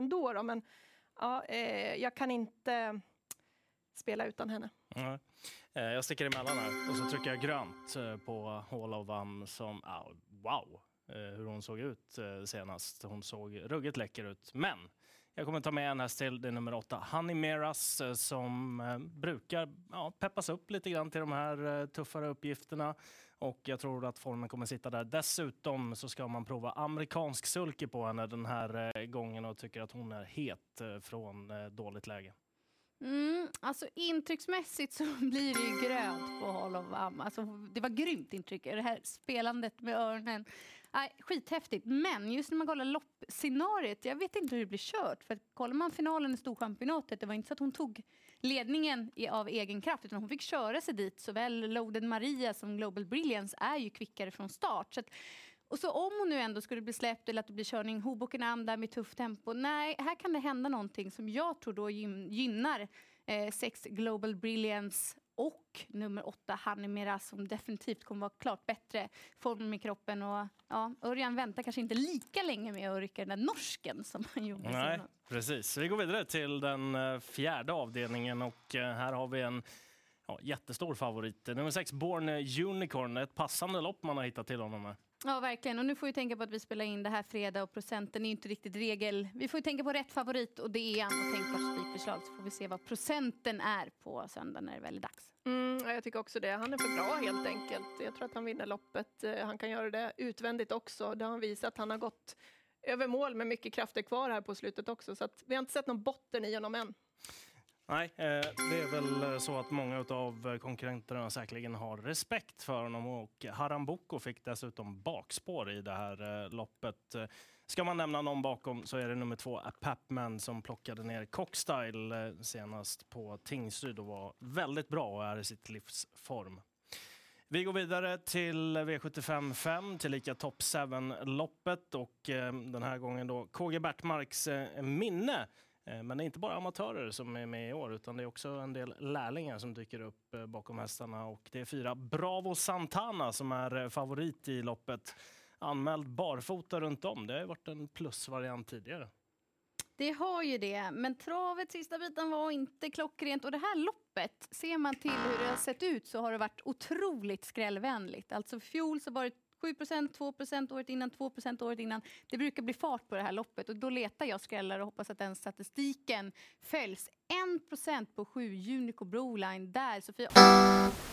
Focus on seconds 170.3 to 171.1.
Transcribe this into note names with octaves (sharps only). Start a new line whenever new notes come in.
G3 B3 D4 E4